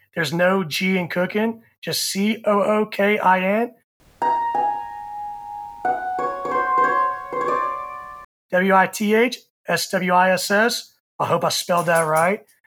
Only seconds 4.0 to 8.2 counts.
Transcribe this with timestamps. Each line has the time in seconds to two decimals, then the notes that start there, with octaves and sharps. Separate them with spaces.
4.22 A#5
4.55 G#5
5.85 F#5
6.19 C#5
6.45 C#5
6.51 C5
6.78 C5
6.84 C#5
7.32 C5
7.41 C#5
7.48 D5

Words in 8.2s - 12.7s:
W I T H S W I S S. I hope I spelled that right.